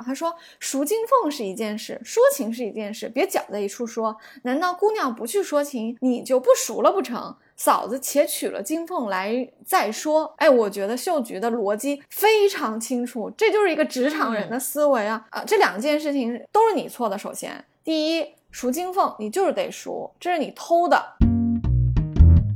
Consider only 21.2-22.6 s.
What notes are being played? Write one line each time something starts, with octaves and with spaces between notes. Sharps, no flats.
F#2 A#3
B1
D#3
F1 E2
G#2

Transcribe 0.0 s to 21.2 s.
他说赎金凤是一件事，说情是一件事，别搅在一处说。难道姑娘不去说情，你就不赎了不成？嫂子且取了金凤来再说。哎，我觉得秀菊的逻辑非常清楚，这就是一个职场人的思维啊。呃，这两件事情都是你错的。首先。第一，赎金凤，你就是得赎，这是你偷的，